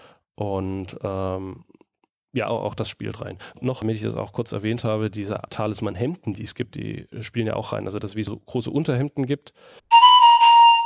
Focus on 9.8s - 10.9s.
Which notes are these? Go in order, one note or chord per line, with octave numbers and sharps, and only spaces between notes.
A#5
B5
A#5
A#5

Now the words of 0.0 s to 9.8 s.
Und ähm, ja, auch, das spielt rein. Noch, damit ich das auch kurz erwähnt habe, diese Talisman-Hemden, die es gibt, die spielen ja auch rein. Also, dass es wie so große Unterhemden gibt,